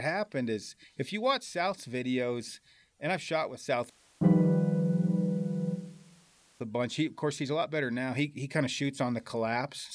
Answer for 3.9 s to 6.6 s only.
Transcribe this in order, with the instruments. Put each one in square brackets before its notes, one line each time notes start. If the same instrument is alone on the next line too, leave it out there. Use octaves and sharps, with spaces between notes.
[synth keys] D#3 F3 G3 B4